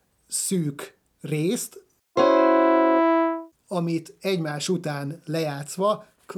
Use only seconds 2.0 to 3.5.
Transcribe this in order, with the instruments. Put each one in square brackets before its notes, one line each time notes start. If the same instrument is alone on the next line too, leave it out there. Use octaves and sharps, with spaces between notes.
[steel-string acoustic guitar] C#4 F#4 C5 [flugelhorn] E4